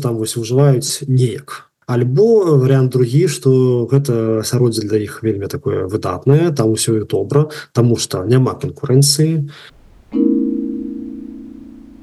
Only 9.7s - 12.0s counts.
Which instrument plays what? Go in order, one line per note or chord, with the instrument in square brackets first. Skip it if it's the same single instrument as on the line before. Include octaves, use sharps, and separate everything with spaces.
[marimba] A3 B3 C#4 D#4 E4 A#4